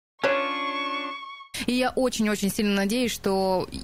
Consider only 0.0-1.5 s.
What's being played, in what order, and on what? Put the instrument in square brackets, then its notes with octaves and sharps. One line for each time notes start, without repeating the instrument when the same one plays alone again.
[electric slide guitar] C#4 D4 F4 [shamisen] B4 C#5 [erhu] C#6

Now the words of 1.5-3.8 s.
И я очень-очень сильно надеюсь, что